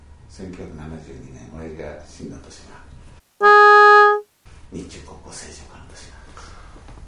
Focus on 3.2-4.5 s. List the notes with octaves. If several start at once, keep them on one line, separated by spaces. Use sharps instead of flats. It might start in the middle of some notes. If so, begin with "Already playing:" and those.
G#4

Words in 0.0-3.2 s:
1972年親父が死んだ年が